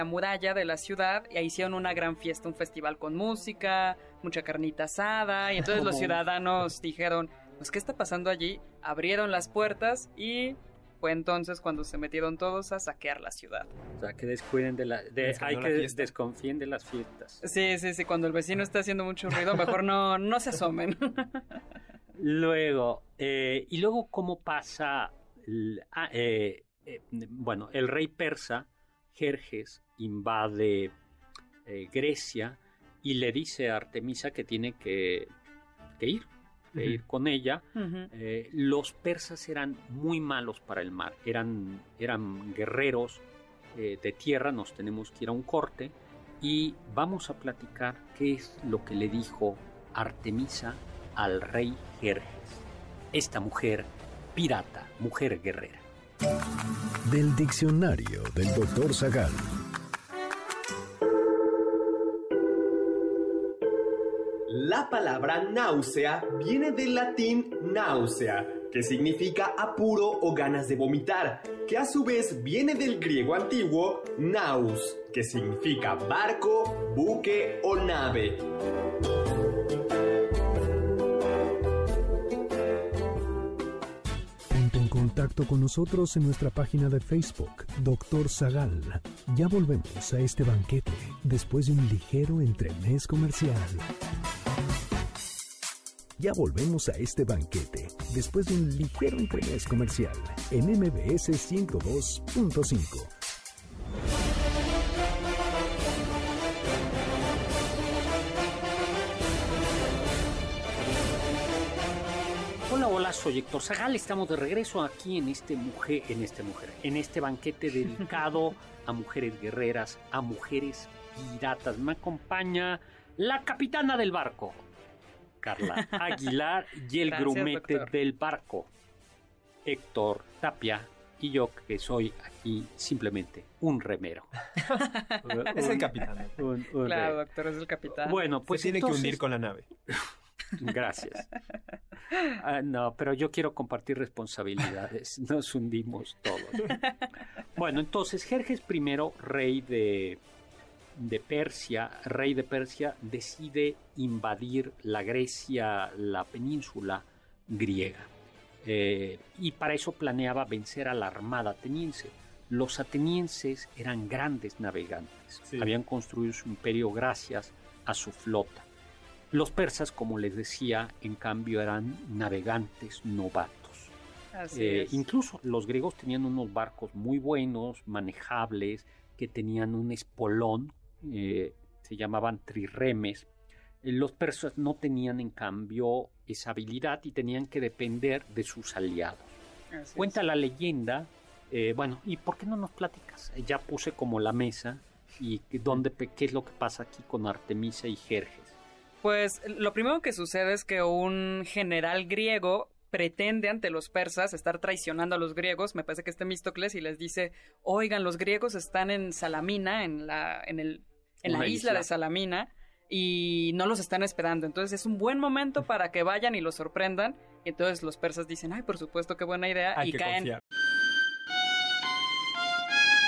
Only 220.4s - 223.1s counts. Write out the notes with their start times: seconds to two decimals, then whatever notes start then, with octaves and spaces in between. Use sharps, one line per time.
220.54 G6
221.30 F#5
221.86 C6
222.37 F5
222.70 G#5